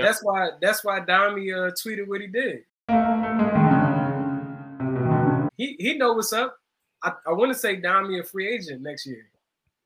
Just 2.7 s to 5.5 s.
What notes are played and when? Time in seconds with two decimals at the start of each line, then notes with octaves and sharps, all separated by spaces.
2.89 A#3
2.93 A3
3.23 A3
3.39 G#3
3.55 D#3
3.64 D3
3.71 C#3
4.80 C3
4.96 B2
5.05 D#3
5.11 D3
5.27 C#3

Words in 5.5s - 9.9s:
He he know what's up. I, I want to say Dyami a free agent next year.